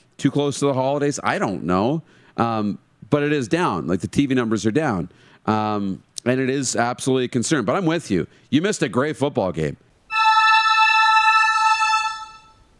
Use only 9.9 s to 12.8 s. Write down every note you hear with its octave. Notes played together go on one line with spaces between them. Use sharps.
A5 E6